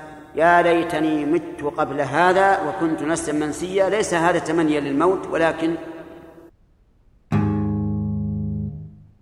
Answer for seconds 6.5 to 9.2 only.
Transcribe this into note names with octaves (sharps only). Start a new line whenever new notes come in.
D#2 G#2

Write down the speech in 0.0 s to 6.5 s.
يا ليتني مت قبل هذا وكنت نفسا منسيا ليس هذا تمنيا للموت ولكن